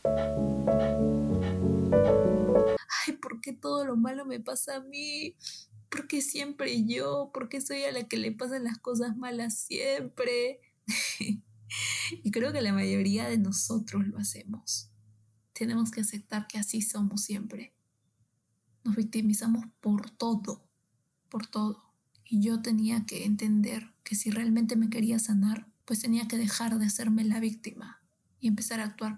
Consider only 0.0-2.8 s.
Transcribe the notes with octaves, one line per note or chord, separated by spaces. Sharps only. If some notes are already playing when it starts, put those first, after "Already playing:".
D2 C#5 E5
C#3 E3 G#3
D2 C#5 E5
D3 A3
F#2
C#3 F#3 A3
G#1 B4 D5
A4 C#5
G#2 F#3 A3
B4
A4 C#5